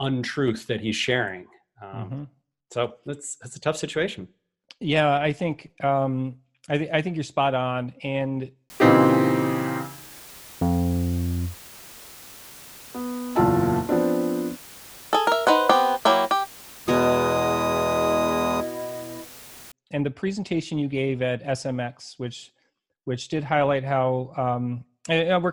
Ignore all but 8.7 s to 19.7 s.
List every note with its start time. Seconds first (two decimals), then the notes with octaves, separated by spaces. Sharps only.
8.80 A#2 C#3 E3 C4 D#4 G4
10.61 F2
12.94 B3
13.35 F#1 E2 A#2 F4 A5 E6
13.89 F3 B3 C4 D4
15.13 G#4 A4
15.27 A#4 E5
15.47 D#4 B4 C5 F#5
15.69 B3 C4 G4
16.05 F#3 A#3 E4 G4
16.31 G4
16.88 E2 B2 G#3 E4 C#5 D#5 A#5 D#6